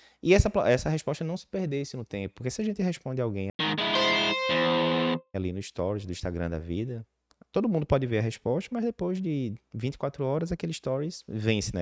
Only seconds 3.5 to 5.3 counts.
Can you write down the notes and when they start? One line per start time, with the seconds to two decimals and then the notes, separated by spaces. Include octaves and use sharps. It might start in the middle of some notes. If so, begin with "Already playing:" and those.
3.60 G#2 D#3
3.78 G#3 E4
3.95 C5
4.50 E2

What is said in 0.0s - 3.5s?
e essa, essa resposta não se perdesse no tempo, porque se a gente responde alguém